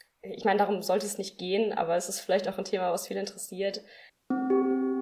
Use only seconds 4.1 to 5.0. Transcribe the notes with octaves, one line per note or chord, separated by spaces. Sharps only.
C4
G4
C4